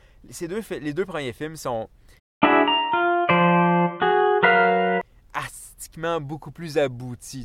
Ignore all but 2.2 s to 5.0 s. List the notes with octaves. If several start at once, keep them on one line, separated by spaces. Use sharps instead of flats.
D4 E4 F#4 G#4 E5
A#5
F4
F3 C5 D5
F#4 G#4
F#3 A#4 B4 F5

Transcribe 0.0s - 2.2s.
ces deux, les deux premiers films sont